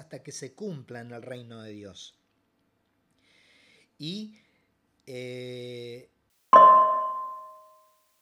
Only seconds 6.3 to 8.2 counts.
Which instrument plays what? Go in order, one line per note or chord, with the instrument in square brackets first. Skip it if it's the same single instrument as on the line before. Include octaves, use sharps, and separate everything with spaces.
[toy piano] D#5 C6